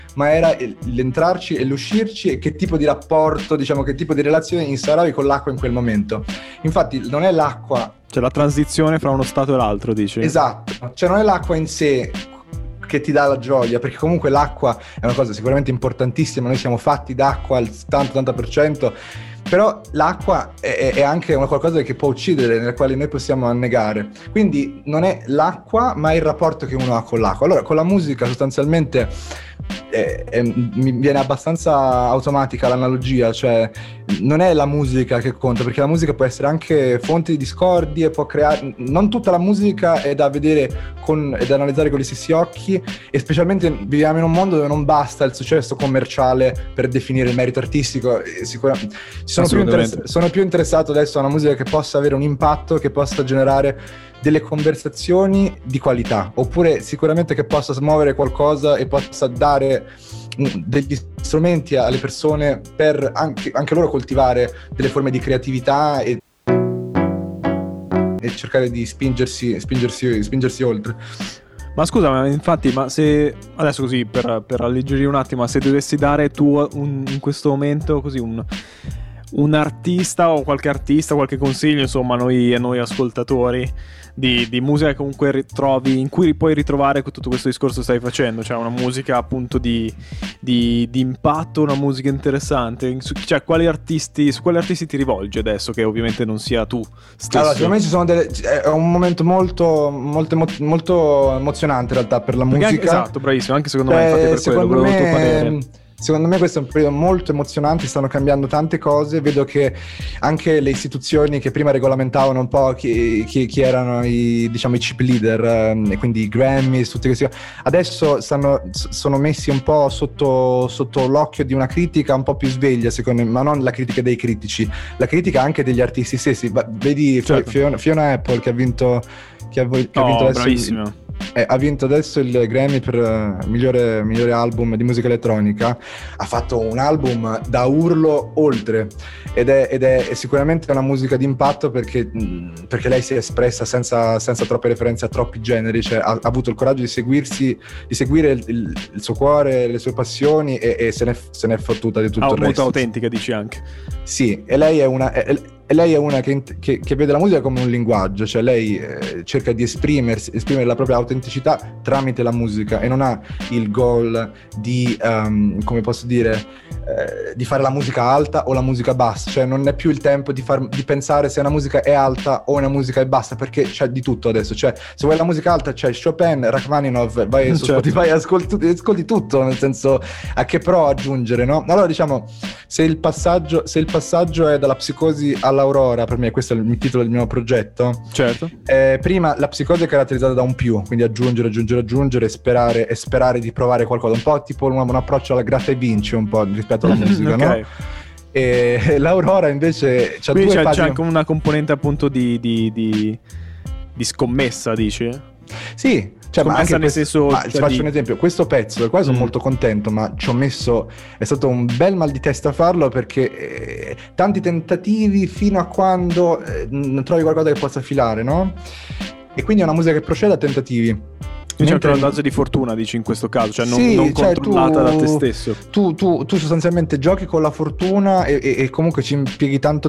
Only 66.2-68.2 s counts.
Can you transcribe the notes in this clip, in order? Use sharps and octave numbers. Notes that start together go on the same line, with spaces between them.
B2 F#3 E4
F#2 E3 C#4 E4
F#2 E3 C#4 E4
F#2 F#3 E4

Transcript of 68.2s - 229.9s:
e cercare di spingersi, spingersi, spingersi oltre. Ma scusa, ma infatti, ma se adesso così per, per alleggerire un attimo, se dovessi dare tu un- in questo momento così un, un artista o qualche artista, qualche consiglio, insomma, a noi, a noi ascoltatori di, di musica che comunque ritrovi, in cui puoi ritrovare tutto questo discorso che stai facendo, cioè una musica appunto di, di- di impatto, una musica interessante, cioè quali artisti, su quali artisti ti rivolgi adesso che ovviamente non sia tu stesso? Allora, secondo me ci sono delle, è un momento molto, molto, molto emozionante in realtà per la Perché musica. anche- esatto, bravissimo, anche secondo me, Cioè, infatti per quello, volevo il tuo me, parere. Secondo me questo è un periodo molto emozionante, stanno cambiando tante cose, vedo che anche le istituzioni che prima regolamentavano un po' chi, chi- chi erano i, diciamo, i chip leader, ehm, e quindi i Grammy, tutti questi, adesso stanno, sono messi un po' sotto, sotto l'occhio di una critica un po' più sveglia, secondo me, ma non la critica dei critici, la critica anche degli artisti stessi. Vedi Certo. Fiona, Fiona Apple che ha vinto... Che ha, che ha vinto il- bravissimo. Eh, ha vinto adesso il Grammy per eh, migliore, migliore album di musica elettronica, ha fatto un album da urlo oltre ed è, ed è sicuramente una musica d'impatto perché, mh, perché lei si è espressa senza, senza troppe referenze a troppi generi, cioè ha, ha avuto il coraggio di seguirsi, di seguire il, il- il suo cuore, le sue passioni e, e se, n'è, se n'è fottuta di tutto Ah, il resto. autentica, dici anche. Sì, e lei è una, e lei è una che, che- che vede la musica come un linguaggio, cioè lei eh, cerca di esprimersi, esprimere la propria autenticità tramite la musica e non ha il goal di, ehm, come posso dire, eh, di fare la musica alta o la musica bassa, cioè non è più il tempo di, far- di pensare se una musica è alta o una musica è bassa, perché c'è di tutto adesso, cioè se vuoi la musica alta c'è Chopin, Rachmaninoff, vai su Certo. Spotify ascolti, ascolti tutto, nel senso a che pro aggiungere, no? Allora diciamo, se il passaggio, se il passaggio è dalla psicosi all'aurora, per me questo è il titolo del mio progetto, Certo. eh, prima la psicosi è caratterizzata da un più, quindi aggiungere, aggiungere, aggiungere sperare, e sperare di provare qualcosa, un po' tipo un, un approccio alla gratta e vinci un po' rispetto alla musica, Ok. no? E l'Aurora invece c'ha Quindi due c'è, c'è pagine... anche una componente appunto di, di- di- di scommessa, dici? Sì, cioè, ma anche nel senso, ma cioè, ti faccio un esempio, questo pezzo del quale sono Mm. molto contento, ma ci ho messo, è stato un bel mal di testa farlo perché eh, tanti tentativi fino a quando eh, non trovi qualcosa che possa filare, no? E quindi è una musica che procede a tentativi. Quindi c'è anche Mentre- una dose di fortuna, dici in questo caso, cioè non, Sì, non cioè, controllata tu- da te stesso. Tu, tu- tu sostanzialmente giochi con la fortuna e, e- e comunque ci impieghi tanto